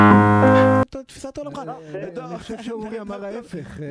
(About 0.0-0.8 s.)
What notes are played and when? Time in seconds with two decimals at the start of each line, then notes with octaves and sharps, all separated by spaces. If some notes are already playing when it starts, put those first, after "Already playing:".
Already playing: G#2
0.11 G#2
0.42 C4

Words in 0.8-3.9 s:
תפיסת עולמך. אני חושב שאורי אמר ההפך.